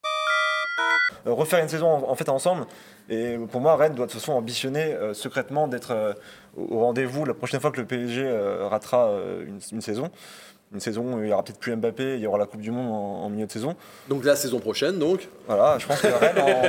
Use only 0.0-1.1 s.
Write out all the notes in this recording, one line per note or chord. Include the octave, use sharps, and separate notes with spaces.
D#5 D6
F6 B6
E4 A#4 E5 F#6
F#6 B6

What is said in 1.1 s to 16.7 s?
refaire une saison en fait ensemble. Et pour moi, Rennes doit de toute façon ambitionner euh, secrètement d'être au rendez-vous la prochaine fois que le PSG ratera une saison une saison où il n'y aura peut-être plus Mbappé, il y aura la Coupe du Monde en, milieu de saison. Donc la saison prochaine, donc Voilà, je pense que Rennes,